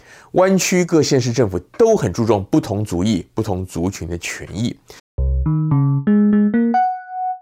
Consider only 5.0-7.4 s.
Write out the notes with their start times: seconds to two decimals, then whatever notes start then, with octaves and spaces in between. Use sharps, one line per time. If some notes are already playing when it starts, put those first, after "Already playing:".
5.18 C2
5.46 D#3
5.71 C#3
6.07 G#3
6.33 G#3
6.54 A#3
6.74 F#5